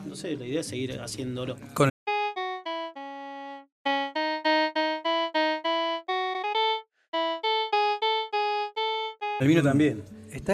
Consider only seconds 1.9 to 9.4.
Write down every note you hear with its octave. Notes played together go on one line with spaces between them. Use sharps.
G#4
F#4
E4
C#4
C#4
D#4
D#4
D#4
E4
D#4
E4
F#4
F#4
G#4
A4
E4
A4
G#4
A4
G#4
A4
G#4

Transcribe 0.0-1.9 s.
No sé, la idea es seguir haciéndolo. con